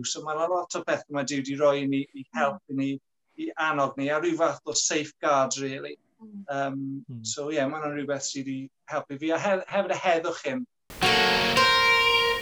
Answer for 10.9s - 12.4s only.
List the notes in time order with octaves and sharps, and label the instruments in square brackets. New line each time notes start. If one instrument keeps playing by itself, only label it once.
[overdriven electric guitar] F#3 A#3 [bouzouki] A3 F#4
[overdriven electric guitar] A#4 [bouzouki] C5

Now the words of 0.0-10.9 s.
Mm. So mae lot o beth mae diw di roi i ni i helpu ni, i annog ni, a rhyw fath o safeguard, really. Um, mm. So ie, yeah, mae'n rhywbeth sydd wedi helpu fi. A hef, hefyd y heddwch hyn,